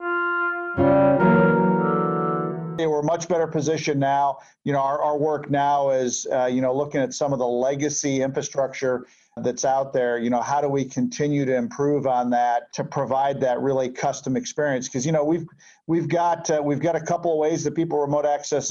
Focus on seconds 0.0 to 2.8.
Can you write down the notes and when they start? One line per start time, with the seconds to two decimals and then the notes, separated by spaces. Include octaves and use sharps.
0.01 F4
0.77 C#3 G3 C#4 F4
1.20 E3 F#3 A#3 A#4
1.73 D3